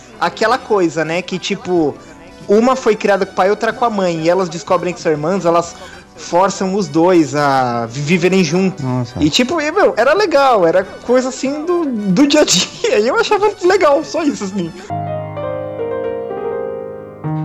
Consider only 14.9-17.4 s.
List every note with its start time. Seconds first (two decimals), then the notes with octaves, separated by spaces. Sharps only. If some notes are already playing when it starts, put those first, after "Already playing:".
Already playing: G#2 D#3 F5
15.07 D#5
15.37 D5
15.43 C5
15.79 A#4
15.91 C5
16.04 A#4
16.30 G4
16.37 G#4
16.44 A#4
16.51 C5
17.24 D#3